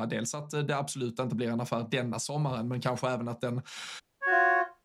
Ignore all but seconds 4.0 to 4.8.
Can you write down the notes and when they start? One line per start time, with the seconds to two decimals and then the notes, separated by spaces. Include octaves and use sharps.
4.22 C#5
4.27 F#4
4.31 F4